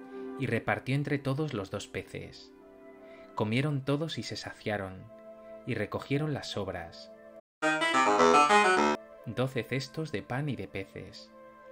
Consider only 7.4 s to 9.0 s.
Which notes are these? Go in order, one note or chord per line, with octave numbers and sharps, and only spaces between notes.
D#3
E4
C3
G#2
E2
D3
G#3
F#3
D2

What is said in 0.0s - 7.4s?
Y repartió entre todos los dos peces. Comieron todos y se saciaron, y recogieron las sobras,